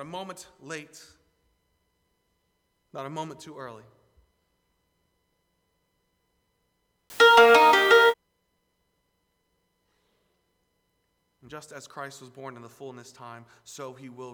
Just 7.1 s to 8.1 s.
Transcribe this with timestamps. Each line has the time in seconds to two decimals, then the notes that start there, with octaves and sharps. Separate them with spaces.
7.20 A#4
7.37 A#3
7.54 D#4
7.73 G4
7.91 A#4